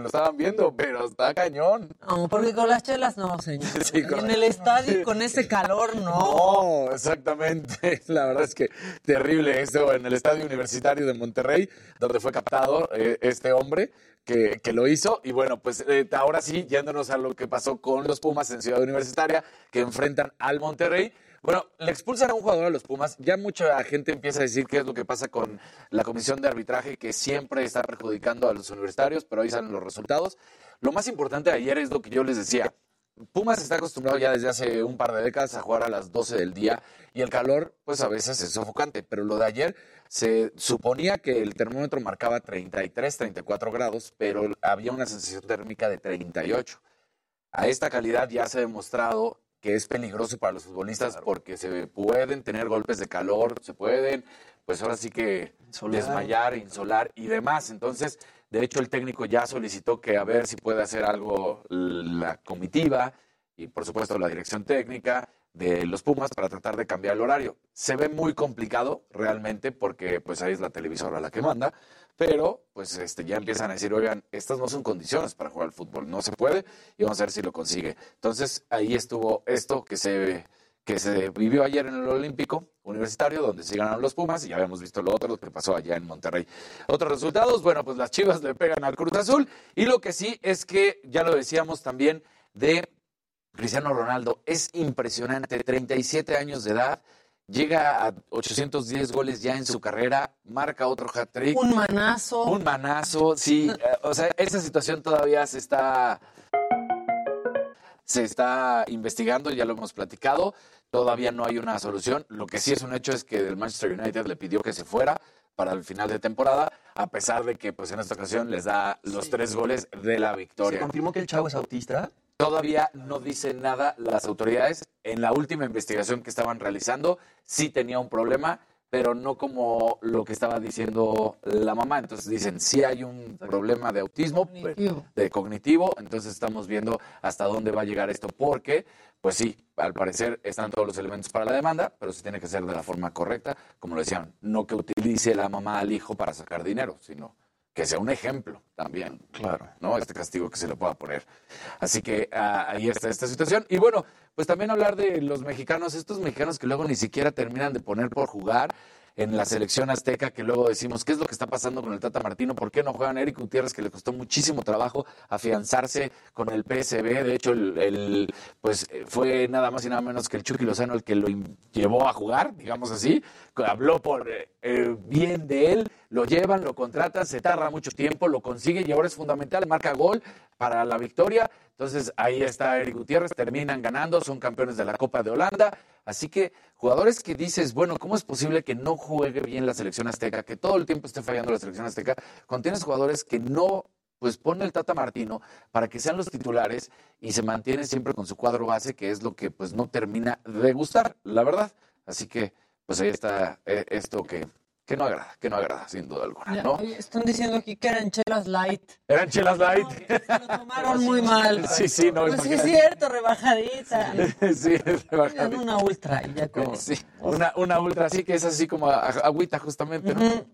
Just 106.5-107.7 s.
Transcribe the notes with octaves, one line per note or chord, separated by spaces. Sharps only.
G#4 F5
A#3 F#5
F4 F#5
A#3 F5
G#4 C#5
A#3 B4
C#5